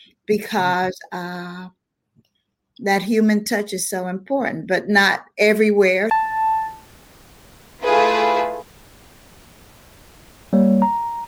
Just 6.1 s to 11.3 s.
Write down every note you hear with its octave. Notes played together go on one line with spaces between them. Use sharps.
A5
A3 E4 F4 G#4 B4
G3 A#3 C#5
A#5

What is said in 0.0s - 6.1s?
because, uh, that human touch is so important, but not everywhere.